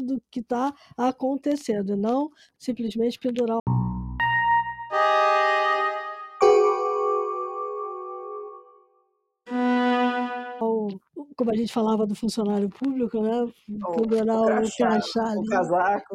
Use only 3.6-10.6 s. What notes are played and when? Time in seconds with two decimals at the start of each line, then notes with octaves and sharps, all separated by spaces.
3.67 B1
4.20 A#5
4.92 G4 G#4 D#5
6.41 F#4 G#4 B4 G5 C#6 D6
9.51 B3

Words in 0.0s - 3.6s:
do que está acontecendo, e não simplesmente pendurar